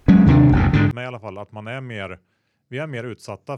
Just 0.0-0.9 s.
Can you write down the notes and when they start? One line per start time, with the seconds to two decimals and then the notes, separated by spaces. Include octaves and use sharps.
0.08 F#3 G#3 C#4
0.26 D#2 C3 G3 D4
0.52 F#1 D2 B2
0.73 G#2 D3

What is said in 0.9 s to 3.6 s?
mig i alla fall, att man är mer vi är mer utsatta